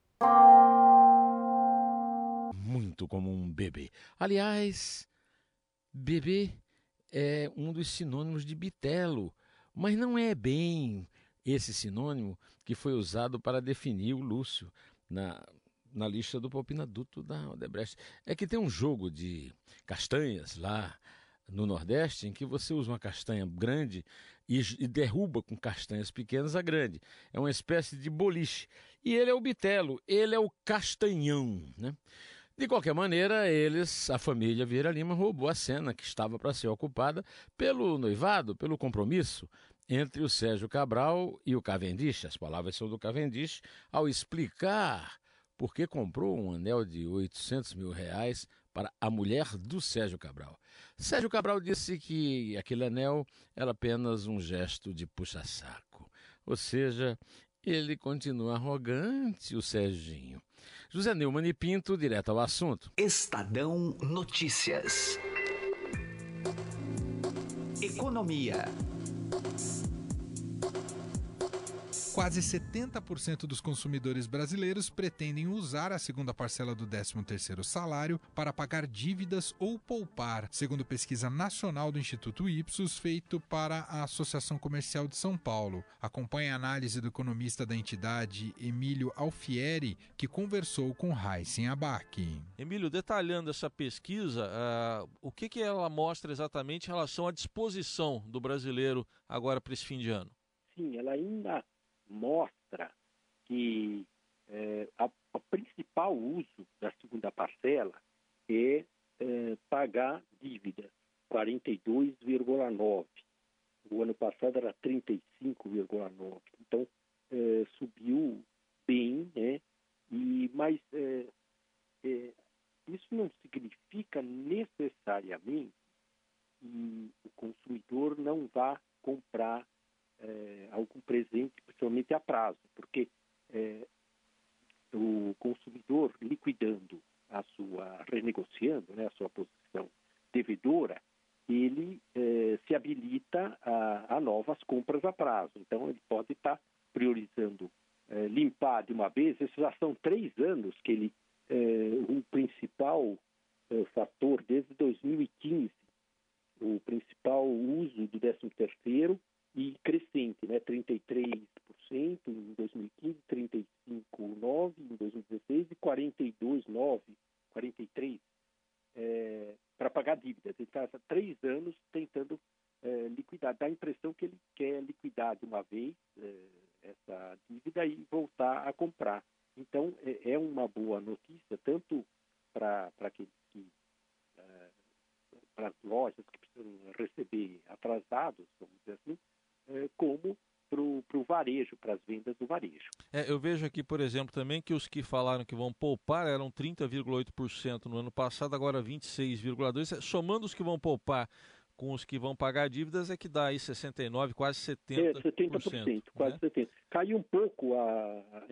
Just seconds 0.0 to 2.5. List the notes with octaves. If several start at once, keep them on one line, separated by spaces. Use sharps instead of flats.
A#3 C4 G5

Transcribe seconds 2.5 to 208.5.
muito como um bebê. Aliás, bebê é um dos sinônimos de bitelo, mas não é bem esse sinônimo que foi usado para definir o Lúcio na na lista do Popinaduto da Odebrecht. É que tem um jogo de castanhas lá no Nordeste em que você usa uma castanha grande e, e, derruba com castanhas pequenas a grande. É uma espécie de boliche. E ele é o bitelo, ele é o castanhão. Né? De qualquer maneira, eles, a família Vieira Lima, roubou a cena que estava para ser ocupada pelo noivado, pelo compromisso entre o Sérgio Cabral e o Cavendish. As palavras são do Cavendish ao explicar porque comprou um anel de 800 mil reais para a mulher do Sérgio Cabral. Sérgio Cabral disse que aquele anel era apenas um gesto de puxa-saco. Ou seja, ele continua arrogante, o Serginho. José Neumann e Pinto, direto ao assunto. Estadão Notícias. Economia. Quase 70% dos consumidores brasileiros pretendem usar a segunda parcela do 13º salário para pagar dívidas ou poupar, segundo pesquisa nacional do Instituto Ipsos feito para a Associação Comercial de São Paulo. Acompanhe a análise do economista da entidade Emílio Alfieri, que conversou com Heisen Abac. Emílio, detalhando essa pesquisa, uh, o que, que ela mostra exatamente em relação à disposição do brasileiro agora para esse fim de ano? Sim, ela ainda mostra que é, o principal uso da segunda parcela é, é pagar dívida, 42,9. O ano passado era 35,9. Então, é, subiu bem, né? E, mas é, é, isso não significa necessariamente que o consumidor não vá comprar é, algum presente, principalmente a prazo, porque é, o consumidor liquidando a sua, renegociando né, a sua posição devedora, ele é, se habilita a, a, novas compras a prazo. Então, ele pode estar tá priorizando é, limpar de uma vez. Esses já são três anos que ele, é, o principal fator desde 2015, o principal uso do 13 terceiro e crescente, né? 33% em 2015, 35,9% em 2016 e 42,9%, 43% é, para pagar dívidas. Ele está há três anos tentando é, liquidar. Dá a impressão que ele quer liquidar de uma vez é, essa dívida e voltar a comprar. Então, é, é uma boa notícia, tanto para aqueles que é, para as lojas que precisam receber atrasados, vamos dizer assim, como para o varejo, para as vendas do varejo. É, eu vejo aqui, por exemplo, também que os que falaram que vão poupar eram 30,8% no ano passado, agora 26,2%. Somando os que vão poupar com os que vão pagar dívidas é que dá aí 69, quase 70%. É, 70%, quase né? 70%. Caiu um pouco a, a